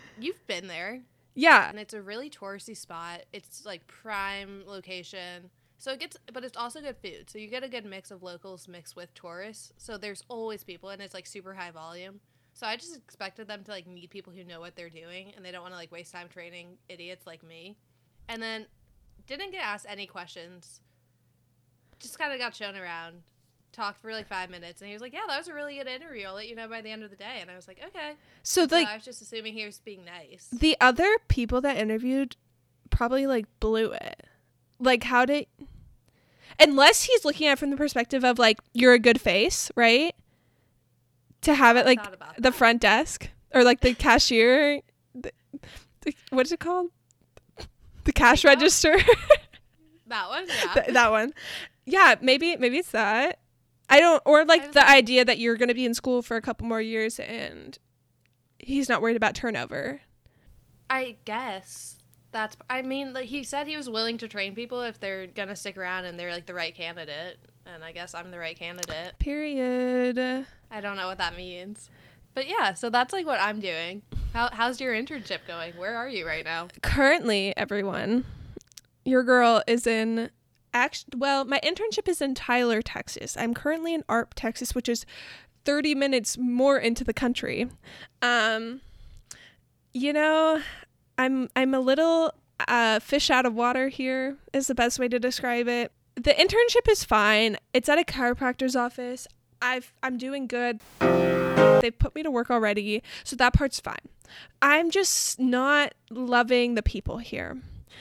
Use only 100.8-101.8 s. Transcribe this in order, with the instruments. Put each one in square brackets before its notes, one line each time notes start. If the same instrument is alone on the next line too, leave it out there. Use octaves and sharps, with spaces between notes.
[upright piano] C2 C3 F3
D#3 G#3 C4 D#4 C5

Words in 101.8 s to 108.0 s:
They've put me to work already, so that part's fine. I'm just not loving the people here.